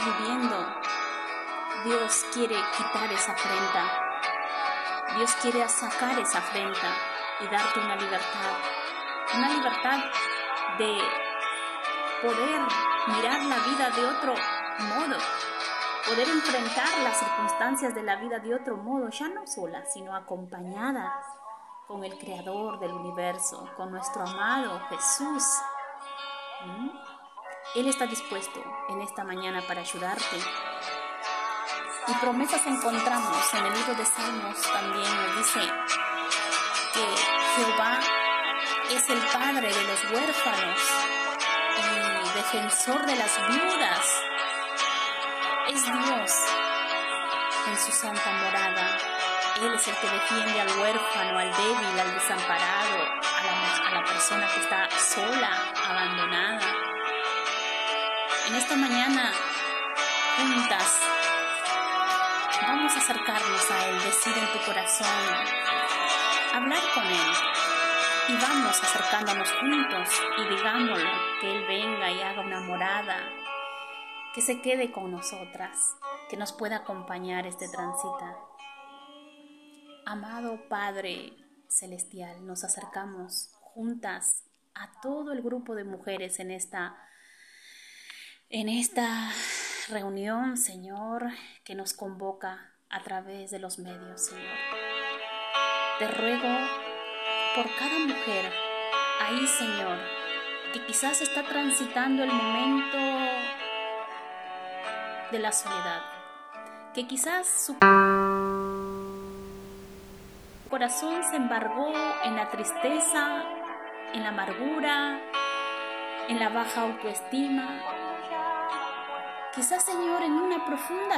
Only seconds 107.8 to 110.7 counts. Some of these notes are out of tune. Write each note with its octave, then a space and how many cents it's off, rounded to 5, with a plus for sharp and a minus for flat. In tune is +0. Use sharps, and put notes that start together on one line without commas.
G3 -10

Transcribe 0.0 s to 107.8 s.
viviendo, Dios quiere quitar esa afrenta. Dios quiere sacar esa afrenta y darte una libertad. Una libertad de poder mirar la vida de otro modo. Poder enfrentar las circunstancias de la vida de otro modo, ya no sola, sino acompañada con el Creador del universo, con nuestro amado Jesús él está dispuesto en esta mañana para ayudarte. Y promesas encontramos en el libro de Salmos también nos dice que Jehová es el padre de los huérfanos y defensor de las viudas. Es Dios en su santa morada. Él es el que defiende al huérfano, al débil, al desamparado, a la, a la persona que está sola, abandonada. En esta mañana, juntas, vamos a acercarnos a Él, decir en tu corazón, hablar con Él. Y vamos acercándonos juntos y digámoslo, que Él venga y haga una morada, que se quede con nosotras, que nos pueda acompañar este transita. Amado Padre Celestial, nos acercamos juntas a todo el grupo de mujeres en esta en esta reunión, Señor, que nos convoca a través de los medios, Señor. Te ruego por cada mujer ahí, Señor, que quizás está transitando el momento de la soledad, que quizás su